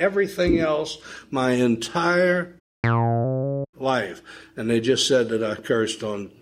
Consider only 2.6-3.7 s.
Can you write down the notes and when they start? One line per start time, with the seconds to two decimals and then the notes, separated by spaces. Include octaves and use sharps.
2.84 A#2
3.24 C3
3.43 C#3